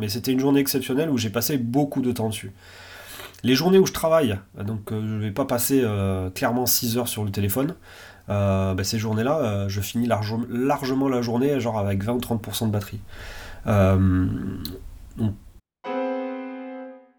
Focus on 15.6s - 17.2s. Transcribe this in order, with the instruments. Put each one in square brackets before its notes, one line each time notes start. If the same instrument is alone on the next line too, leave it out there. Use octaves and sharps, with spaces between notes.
[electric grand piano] B3 C4 G#4 C5 F#5 B5